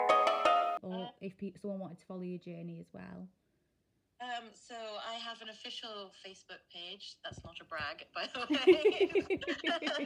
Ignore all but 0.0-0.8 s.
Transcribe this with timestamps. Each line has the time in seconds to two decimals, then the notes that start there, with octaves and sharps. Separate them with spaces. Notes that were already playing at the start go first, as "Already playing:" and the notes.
Already playing: G#3 B3
0.09 C#5 D#5
0.27 D5 E5
0.45 D#5 F5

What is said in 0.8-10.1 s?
Or uh, if pe- someone wanted to follow your journey as well? Um, so I have an official Facebook page. That's not a brag, by the way.